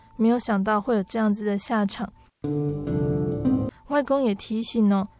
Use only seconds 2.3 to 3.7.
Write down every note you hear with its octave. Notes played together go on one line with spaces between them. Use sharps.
D3
G1
C2 F2 D3
D1
D#1 G#2 B3 C4